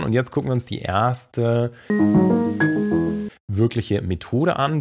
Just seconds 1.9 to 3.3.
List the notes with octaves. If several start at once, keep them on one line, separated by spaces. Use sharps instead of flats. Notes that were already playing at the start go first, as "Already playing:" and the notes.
Already playing: G#3 A#6
G#2
F#3
A#3
G#2
D#3 G#6
G#3
E2
G#3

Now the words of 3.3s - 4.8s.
wirkliche Methode an.